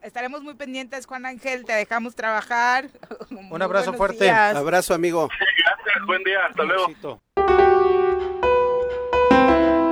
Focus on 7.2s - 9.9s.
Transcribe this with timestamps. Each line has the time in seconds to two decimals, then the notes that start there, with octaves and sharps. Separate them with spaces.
7.37 G4
7.48 F#4
7.58 G4
8.43 B4
9.13 B4
9.31 C4
9.48 E4